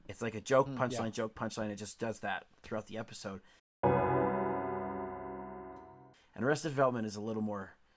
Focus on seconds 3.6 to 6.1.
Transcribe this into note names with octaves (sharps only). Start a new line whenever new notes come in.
C2 F#2 B4 G#5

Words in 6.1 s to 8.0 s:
And arrested development is a little more